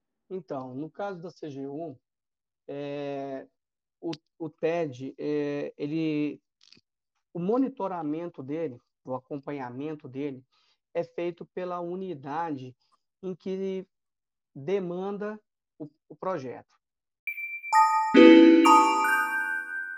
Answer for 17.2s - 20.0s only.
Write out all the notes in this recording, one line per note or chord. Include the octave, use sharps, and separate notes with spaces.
D7
A5 D#6 A#6
B3 C#4 D#4 E4 G4 B4
A5 A#5 C#6 D#6 D7 F7
F#6 G6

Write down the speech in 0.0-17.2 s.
Então, no caso da CG1, é, o, o TED, é, ele o monitoramento dele, o acompanhamento dele, é feito pela unidade em que demanda o, o projeto.